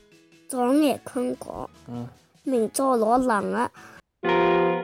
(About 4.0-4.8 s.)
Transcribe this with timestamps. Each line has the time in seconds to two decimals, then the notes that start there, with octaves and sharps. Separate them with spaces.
4.25 F3 B3 F4 G4 A#4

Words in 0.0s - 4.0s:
早眼困觉，嗯，明朝老冷个，